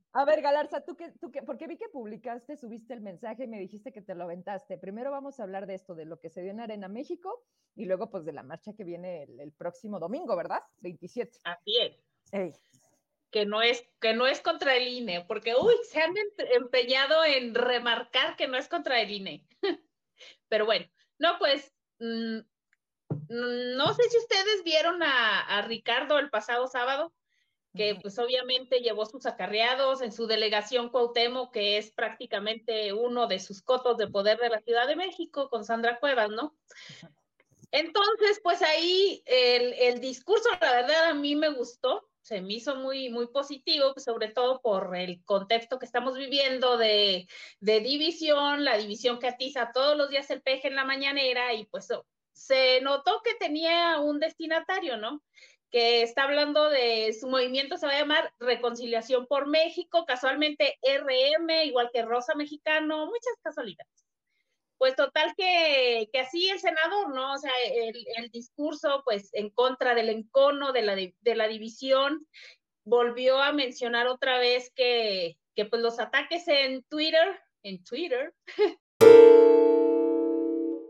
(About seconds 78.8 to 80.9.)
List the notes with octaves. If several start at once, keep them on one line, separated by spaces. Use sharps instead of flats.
D4 E4 G4 A4 A#4 C#5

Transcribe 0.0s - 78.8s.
A ver, Galarza, tú qué, tú qué, porque vi que publicaste, subiste el mensaje y me dijiste que te lo aventaste. Primero vamos a hablar de esto, de lo que se dio en Arena México, y luego pues de la marcha que viene el, próximo domingo, ¿verdad? 27. Así es que no es, que no es contra el INE, porque, uy, se han empeñado en remarcar que no es contra el INE. Pero bueno, no, pues, mm, no sé si ustedes vieron a, Ricardo el pasado sábado, que pues obviamente llevó sus acarreados en su delegación Cuauhtémoc, que es prácticamente uno de sus cotos de poder de la Ciudad de México, con Sandra Cuevas, ¿no? Entonces, pues ahí el, el discurso, la verdad, a mí me gustó, se me hizo muy, muy positivo, pues, sobre todo por el contexto que estamos viviendo de, división, la división que atiza todos los días el peje en la mañanera y pues se notó que tenía un destinatario, ¿no? que está hablando de su movimiento, se va a llamar Reconciliación por México, casualmente RM, igual que Rosa Mexicano, muchas casualidades. Pues total que, que así el senador, ¿no? O sea, el, discurso, pues, en contra del encono, de la, de la división, volvió a mencionar otra vez que, que pues los ataques en Twitter, en Twitter,